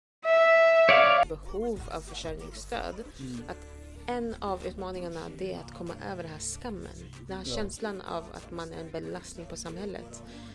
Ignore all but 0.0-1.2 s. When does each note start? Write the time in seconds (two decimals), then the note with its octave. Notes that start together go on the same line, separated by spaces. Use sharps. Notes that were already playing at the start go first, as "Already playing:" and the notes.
0.25 E5
0.89 C#5 D5 F5